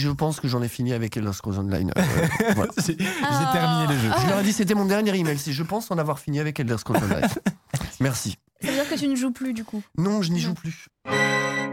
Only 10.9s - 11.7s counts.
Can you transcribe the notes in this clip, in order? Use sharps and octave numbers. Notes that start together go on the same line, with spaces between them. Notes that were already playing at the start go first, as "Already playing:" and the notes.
C#3 G#3 C5 B6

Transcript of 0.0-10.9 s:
je pense que j'en ai fini avec Elder Scrolls Online. Euh, voilà. J'ai terminé le jeu. Je leur ai dit, c'était mon dernier email, c'est je pense en avoir fini avec Elder Scrolls Online. Merci. Ça veut dire que tu ne joues plus du coup. Non, je n'y joue plus.